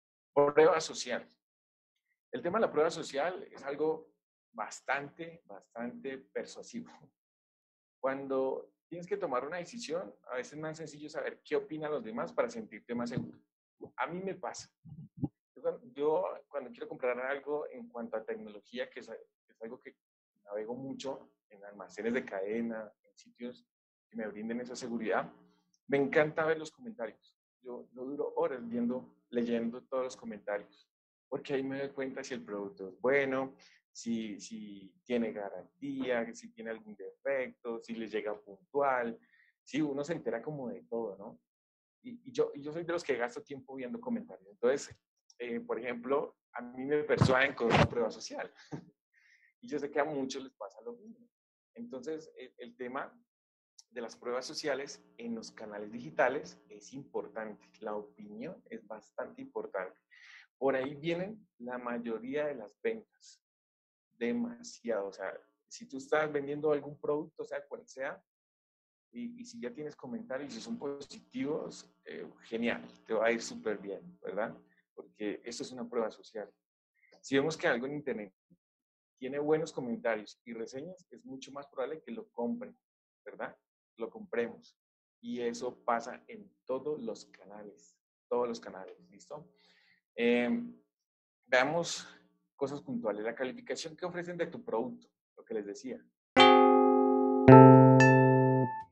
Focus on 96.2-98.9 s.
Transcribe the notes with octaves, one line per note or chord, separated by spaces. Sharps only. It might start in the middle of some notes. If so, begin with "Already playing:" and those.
C4 F#4 G#4
C3 A4
A5